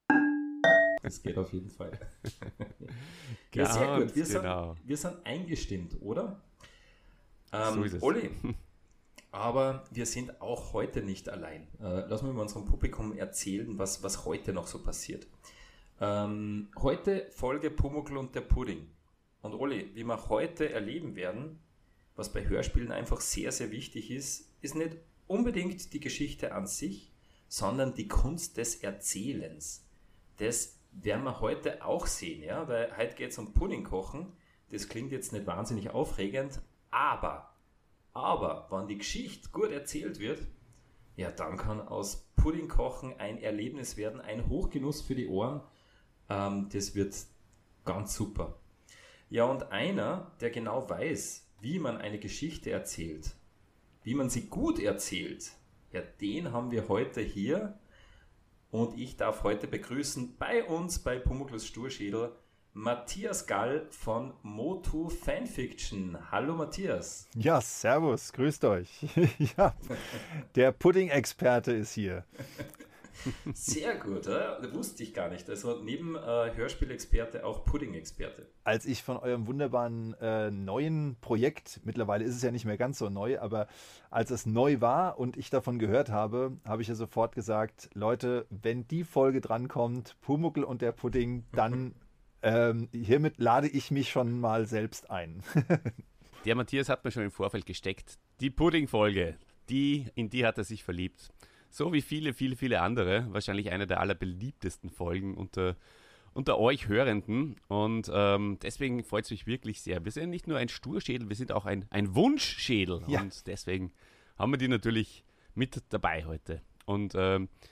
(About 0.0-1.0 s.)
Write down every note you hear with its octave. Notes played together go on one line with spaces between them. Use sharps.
D4
E5